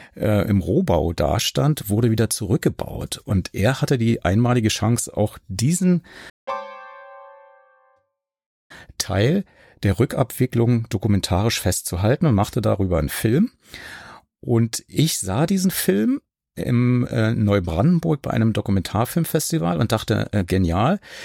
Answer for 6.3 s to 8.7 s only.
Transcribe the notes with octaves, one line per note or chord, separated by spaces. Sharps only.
C5 C#5 G5 A5 C6 D6